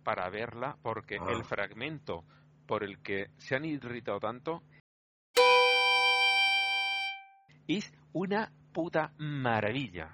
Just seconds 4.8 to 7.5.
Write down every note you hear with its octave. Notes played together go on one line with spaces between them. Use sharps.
B4 G5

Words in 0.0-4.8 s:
para verla, porque Ah. el fragmento por el que se han irritado tanto